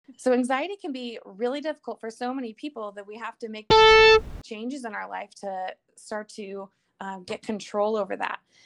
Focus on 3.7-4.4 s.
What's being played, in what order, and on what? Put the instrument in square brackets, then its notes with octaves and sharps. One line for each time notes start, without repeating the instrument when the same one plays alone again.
[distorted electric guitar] A4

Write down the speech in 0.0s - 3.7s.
So anxiety can be really difficult for so many people that we have to make